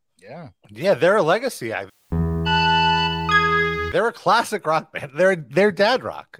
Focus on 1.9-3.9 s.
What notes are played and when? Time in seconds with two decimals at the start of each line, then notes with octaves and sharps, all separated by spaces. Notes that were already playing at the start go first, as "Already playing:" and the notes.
2.12 E2
2.46 A5 B5 F#6
3.29 G#4 D#6 G#6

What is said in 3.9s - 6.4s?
They're a classic rock band. They're they're dad rock.